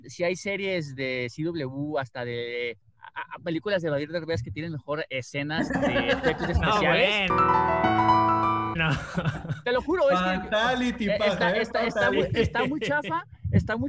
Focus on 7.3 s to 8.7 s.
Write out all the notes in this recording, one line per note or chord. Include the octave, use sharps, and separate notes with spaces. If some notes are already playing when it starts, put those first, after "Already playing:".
Already playing: E2 B2 F#3 B5 D6
E6
B5
A5
E5
A2 A3 F#5
B5
B5
D6
E6
D6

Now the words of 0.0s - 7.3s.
Sí hay series de CW hasta de películas de Badir Derbez que tienen mejor escenas de efectos especiales.